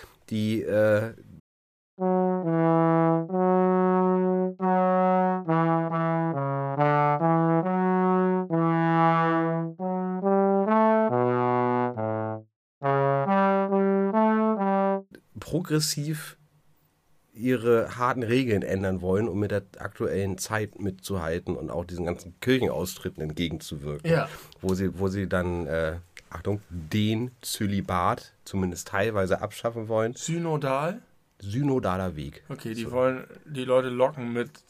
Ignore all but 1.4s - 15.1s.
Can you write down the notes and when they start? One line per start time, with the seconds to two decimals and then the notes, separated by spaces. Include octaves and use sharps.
2.01 F#3
2.44 E3
3.30 F#3
4.60 F#3
5.47 E3
5.90 E3
6.33 C#3
6.76 D3
7.20 E3
7.63 F#3
8.51 E3
9.80 F#3
10.23 G3
10.67 A3
11.10 B2
11.97 A2
12.83 C#3
13.26 G3
13.70 G3
14.13 A3
14.56 G3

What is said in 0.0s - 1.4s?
die äh,